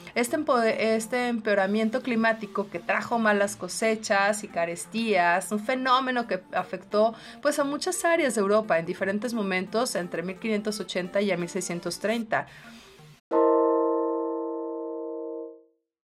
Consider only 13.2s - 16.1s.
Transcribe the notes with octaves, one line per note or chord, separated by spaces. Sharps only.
E4 A#4 C5 D#5 A5 C6